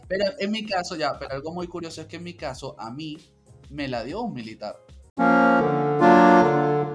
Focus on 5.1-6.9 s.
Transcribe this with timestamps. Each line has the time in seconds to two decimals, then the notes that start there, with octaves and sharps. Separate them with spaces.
5.18 F3 A#3 C#4
5.59 D3
6.00 F#3 A#3 D4 F4
6.41 D3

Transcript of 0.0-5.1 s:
Pero en mi caso, ya, pero algo muy curioso es que en mi caso, a mí me la dio un militar.